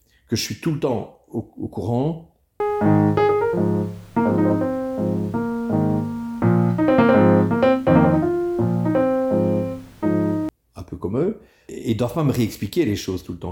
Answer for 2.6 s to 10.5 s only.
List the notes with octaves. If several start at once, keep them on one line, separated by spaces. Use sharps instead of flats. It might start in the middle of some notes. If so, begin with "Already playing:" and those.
Already playing: G#4
G#2 D#3
G#4
G#4
A#4
G#2 F3
A#3
G#2 F3 C4
D#4
C4
D#4
C4
G#2 F3
A#3
G#2 D#3
A#2 F3
D#4
C4
A#3
C4
G#2 F3
A#3
C4
F2 D#3 C4
A#3
C4
D#4
F4
A#2 F3
D#4
C4
G#2 F3
G#2 F3 D#4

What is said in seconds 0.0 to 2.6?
que je suis tout le temps au, au courant,